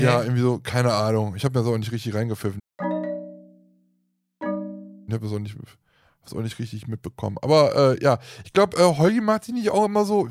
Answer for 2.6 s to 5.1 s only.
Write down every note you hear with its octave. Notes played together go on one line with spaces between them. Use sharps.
F#3 B3 D#4 D5
D#5
D5
G3 B3 D#4 D5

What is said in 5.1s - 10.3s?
Ich habe das auch nicht, das auch nicht richtig mitbekommen. Aber äh, ja, ich glaube, äh, Holgi macht sich nicht auch immer so.